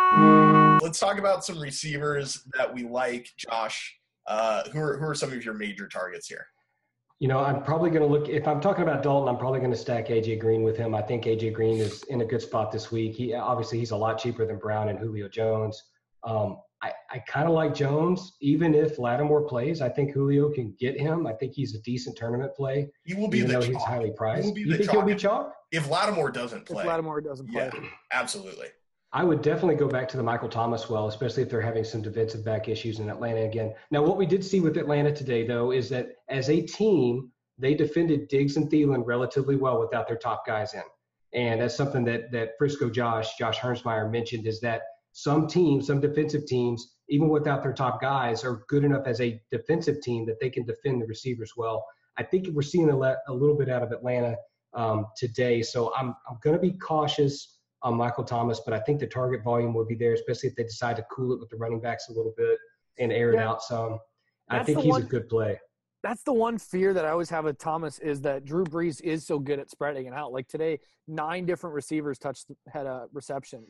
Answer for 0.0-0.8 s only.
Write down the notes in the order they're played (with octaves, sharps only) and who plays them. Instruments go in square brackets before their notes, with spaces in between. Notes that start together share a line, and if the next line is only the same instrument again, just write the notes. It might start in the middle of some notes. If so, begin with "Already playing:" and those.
Already playing: [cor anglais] F#4
[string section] D#3 G#3
[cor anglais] F#4